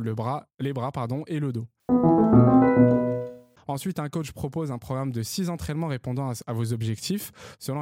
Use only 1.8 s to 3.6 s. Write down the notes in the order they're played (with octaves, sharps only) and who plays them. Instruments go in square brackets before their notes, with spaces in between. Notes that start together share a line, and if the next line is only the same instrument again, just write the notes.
[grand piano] B3
E3
A3
B2
C4
B4
B2
B4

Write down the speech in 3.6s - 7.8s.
Ensuite, un coach propose un programme de six entraînements répondant à, à vos objectifs selon